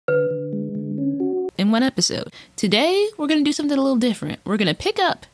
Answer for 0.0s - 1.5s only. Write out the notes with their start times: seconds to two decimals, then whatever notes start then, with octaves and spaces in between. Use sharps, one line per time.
0.08 D3 B4
0.30 D3
0.53 G#3
0.75 D3
0.98 C#4
1.20 F#4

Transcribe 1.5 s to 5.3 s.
in one episode. Today, we're going to do something a little different. We're going to pick up